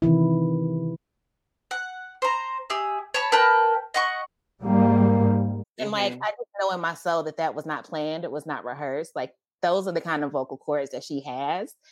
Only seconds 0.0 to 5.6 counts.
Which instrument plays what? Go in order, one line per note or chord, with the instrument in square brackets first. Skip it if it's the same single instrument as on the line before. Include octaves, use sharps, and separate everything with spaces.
[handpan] C3 D#3 E3 E4
[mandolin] F#5
C5 A#5
G4 G#4 E5
C#5 A5 B5
A#4 B4 G5 A5
D#5 F#5 C#6
[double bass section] G#2 G3 A#3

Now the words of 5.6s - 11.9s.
And like, Mhm. I just know in my soul that that was not planned. It was not rehearsed. Like, those are the kind of vocal cords that she has.